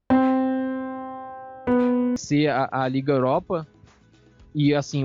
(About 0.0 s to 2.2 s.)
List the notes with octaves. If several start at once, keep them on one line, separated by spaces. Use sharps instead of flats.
C4
B3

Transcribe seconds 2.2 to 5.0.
ser a, a, Liga Europa e assim